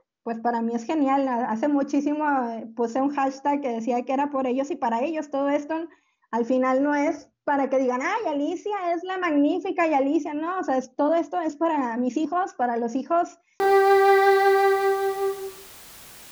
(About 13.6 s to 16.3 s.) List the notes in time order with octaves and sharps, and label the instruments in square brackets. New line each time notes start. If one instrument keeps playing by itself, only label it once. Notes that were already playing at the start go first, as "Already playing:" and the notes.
Already playing: [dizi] G4